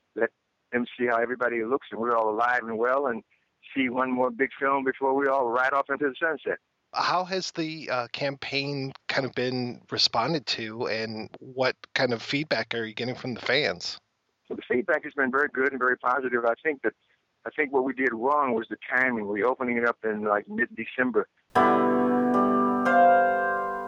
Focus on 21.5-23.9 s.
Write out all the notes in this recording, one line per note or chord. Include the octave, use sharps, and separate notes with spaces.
B2 D3 G3 E4
G3
C5 F5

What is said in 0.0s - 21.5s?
let them see how everybody looks, and we're all alive and well, and see one more big film before we all ride off into the sunset. How has the uh, campaign kind of been responded to, and what kind of feedback are you getting from the fans? So the feedback has been very good and very positive. I think that I think what we did wrong was the timing. We opening it up in like mid December,